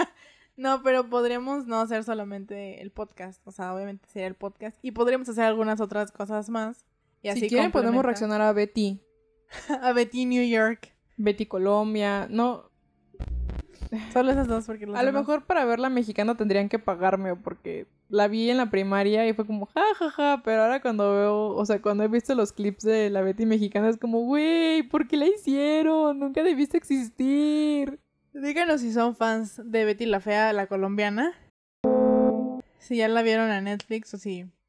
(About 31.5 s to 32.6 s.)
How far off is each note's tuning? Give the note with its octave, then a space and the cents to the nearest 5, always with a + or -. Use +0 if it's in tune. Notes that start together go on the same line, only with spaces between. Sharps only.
A3 +0 C4 -35